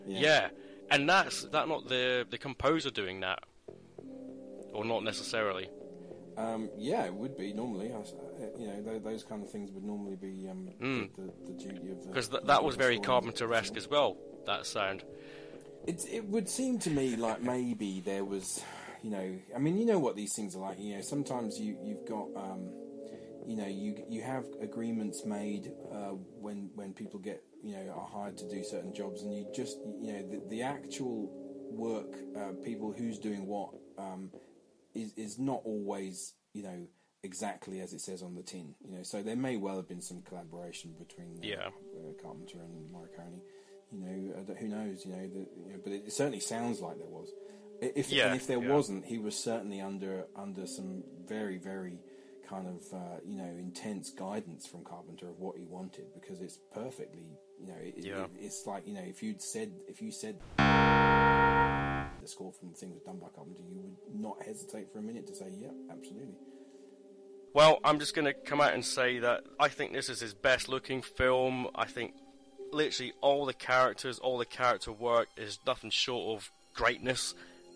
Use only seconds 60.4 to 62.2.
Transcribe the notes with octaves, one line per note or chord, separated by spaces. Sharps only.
C#2
A#4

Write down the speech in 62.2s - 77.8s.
the score from the thing was done by Carpenter, you would not hesitate for a minute to say yeah, absolutely. Well, I'm just going to come out and say that I think this is his best looking film. I think literally all the characters, all the character work is nothing short of greatness.